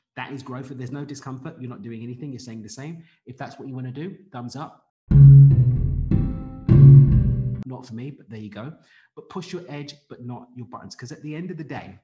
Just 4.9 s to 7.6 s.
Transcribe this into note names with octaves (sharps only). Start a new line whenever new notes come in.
C#3
B2
E1
C4
A#2 C#3
B2 G3